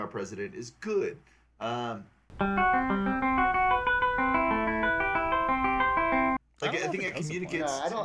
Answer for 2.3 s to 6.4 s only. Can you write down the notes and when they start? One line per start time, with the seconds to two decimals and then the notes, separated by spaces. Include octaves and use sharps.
2.41 G3
2.57 F#4
2.73 C4
2.90 G3
3.06 C4
3.22 C4
3.38 F#4
3.54 F#4
3.71 B4
3.87 B4
4.02 B4
4.18 C4
4.34 E4
4.51 A3
4.67 E4
4.83 B4
5.00 G4
5.15 E4
5.32 C5
5.49 C4
5.64 G4
5.80 C5
5.97 E4
6.12 C4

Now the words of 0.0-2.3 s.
our president is good. Um,